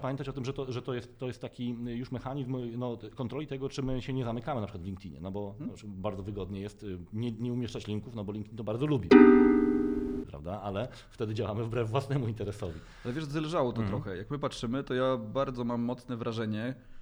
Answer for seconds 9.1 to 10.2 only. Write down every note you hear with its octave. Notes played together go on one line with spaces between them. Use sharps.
B3 C4 D4 D#4 G4 G#4